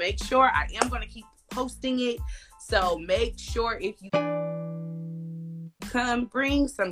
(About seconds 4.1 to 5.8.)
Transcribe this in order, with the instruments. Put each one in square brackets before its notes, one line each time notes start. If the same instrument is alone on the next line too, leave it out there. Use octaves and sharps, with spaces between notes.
[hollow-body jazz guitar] E3 D4 G#5 [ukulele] D5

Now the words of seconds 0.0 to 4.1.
make sure I am going to keep posting it. So make sure if you